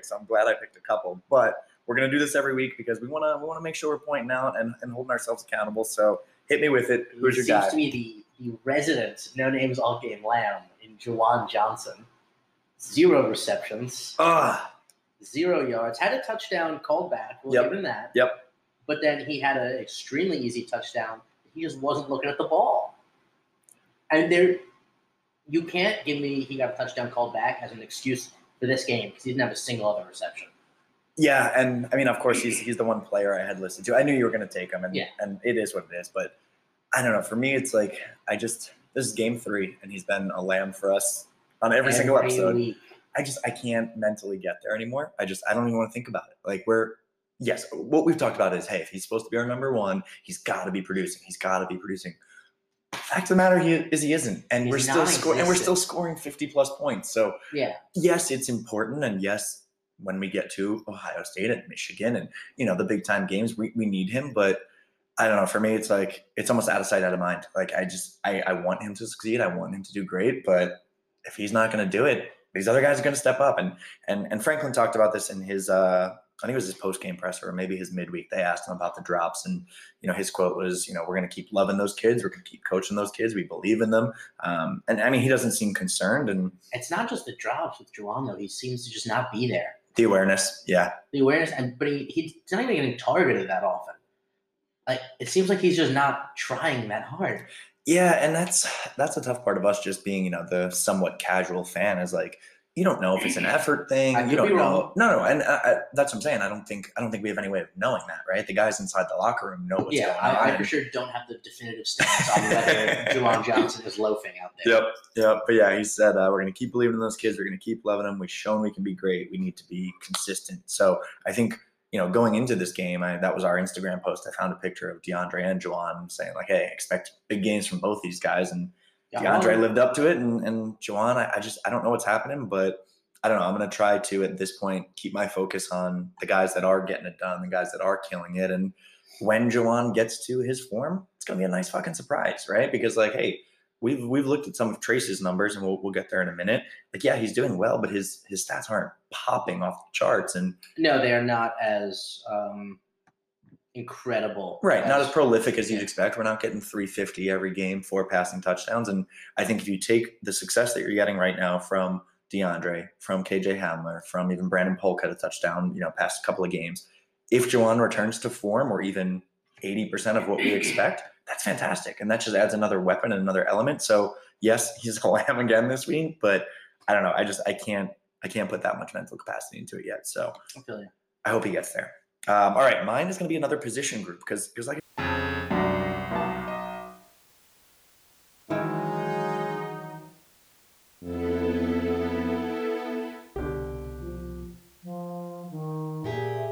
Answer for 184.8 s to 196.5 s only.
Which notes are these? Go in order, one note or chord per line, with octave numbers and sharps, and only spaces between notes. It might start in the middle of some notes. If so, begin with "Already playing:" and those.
F2 C#3 A5
C2 F#2 D4
B1 A5
D#5
D#3 E3 F#3 G#3 D#4
F2 B3 E4 A4
C2 B2 D3 G4
F3
F3
D#3
A#2 G4 G#4 E5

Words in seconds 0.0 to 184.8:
So I'm glad I picked a couple. But we're going to do this every week because we want to we want to make sure we're pointing out and, and holding ourselves accountable. So hit me with it. Who's your guy? Seems to be the, the resident no names all game lamb in Juwan Johnson. Zero receptions, Ah, zero yards. Had a touchdown called back. We'll Yep. give him that. Yep. But then he had an extremely easy touchdown. He just wasn't looking at the ball. And there, you can't give me he got a touchdown called back as an excuse for this game because he didn't have a single other reception. Yeah, and I mean, of course, he's he's the one player I had listed too. I knew you were going to take him, and Yeah. and it is what it is. But I don't know. For me, it's like I just this is game three, and he's been a lamb for us on every, single episode. week. I just I can't mentally get there anymore. I just I don't even want to think about it. Like we're yes, what we've talked about is hey, if he's supposed to be our number one, he's got to be producing. He's got to be producing. Fact of the matter he, is he isn't, and He's we're still scoring, and we're still scoring fifty plus points. So Yeah. yes, it's important, and yes, when we get to Ohio State and Michigan and you know the big time games, we, we need him. But I don't know. For me, it's like it's almost out of sight, out of mind. Like I just I, I want him to succeed. I want him to do great. But if he's not going to do it, these other guys are going to step up. And and and Franklin talked about this in his uh, I think it was his post game presser or maybe his midweek. They asked him about the drops, and you know his quote was, you know, we're going to keep loving those kids. We're going to keep coaching those kids. We believe in them. Um, and I mean, he doesn't seem concerned. And It's not just the drops with Juwan though. He seems to just not be there. the awareness, yeah, The awareness, and but he, he's not even getting targeted that often. Like it seems like he's just not trying that hard. Yeah, and that's that's a tough part of us just being, you know, the somewhat casual fan is like you don't know if it's an effort thing. You don't know. wrong. No, no, and I, I, that's what I'm saying. I don't think I don't think we have any way of knowing that, right? The guys inside the locker room know what's yeah, going on. I, I for sure don't have the definitive stance on whether Juwan Johnson is loafing out there. Yep, yep. But yeah, he said uh, we're going to keep believing in those kids. We're going to keep loving them. We've shown we can be great. We need to be consistent. So I think you know going into this game, I, that was our Instagram post. I found a picture of DeAndre and Juwan saying like, "Hey, expect big games from both these guys." And DeAndre lived up to it, and and Juwan, I, I just I don't know what's happening, but I don't know. I'm going to try to at this point keep my focus on the guys that are getting it done, the guys that are killing it, and when Juwan gets to his form, it's going to be a nice fucking surprise, right? Because like, hey, we've we've looked at some of Trace's numbers, and we'll we'll get there in a minute. Like, yeah, he's doing well, but his his stats aren't popping off the charts, and No, they are not as um, incredible. Right, not as prolific as you'd Yeah. expect. We're not getting 350 every game, four passing touchdowns. And I think if you take the success that you're getting right now from DeAndre, from KJ Hamler, from even Brandon Polk had a touchdown, you know, past a couple of games. If Juwan returns to form or even 80% of what we expect, that's fantastic. And that just adds another weapon and another element. So yes, he's a lamb again this week, but I don't know. I just I can't I can't put that much mental capacity into it yet. So I. I hope he gets there. Um, all right, mine is going to be another position group because, because like I